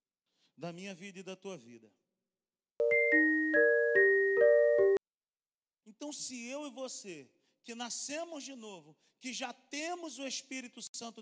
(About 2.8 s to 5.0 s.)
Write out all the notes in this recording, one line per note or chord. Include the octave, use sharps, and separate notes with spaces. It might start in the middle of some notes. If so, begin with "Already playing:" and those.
Already playing: A#4 D5
C7
D#4 A#6
A#4 D5 G#6
G4 A#6
A#4 D5
G4